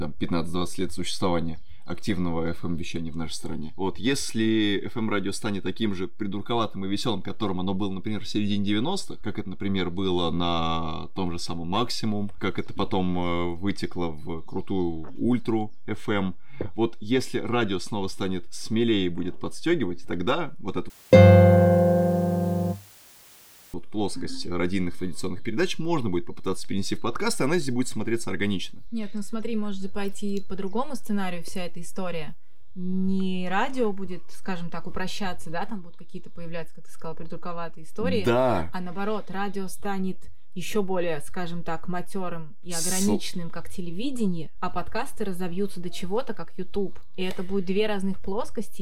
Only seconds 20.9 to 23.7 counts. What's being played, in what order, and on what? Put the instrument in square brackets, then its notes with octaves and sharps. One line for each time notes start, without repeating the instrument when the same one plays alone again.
[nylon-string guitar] G2 F3 C5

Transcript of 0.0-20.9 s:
там 15-20 лет существования активного FM-вещания в нашей стране. Вот, если FM-радио станет таким же придурковатым и веселым, которым оно было, например, в середине 90-х, как это, например, было на том же самом Максимум, как это потом э, вытекло в крутую Ультру FM, вот если радио снова станет смелее и будет подстегивать, тогда вот эта